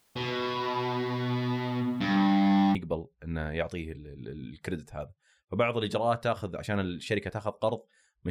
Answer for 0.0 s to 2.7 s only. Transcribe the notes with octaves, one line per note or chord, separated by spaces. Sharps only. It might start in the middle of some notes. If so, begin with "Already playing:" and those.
B2
G2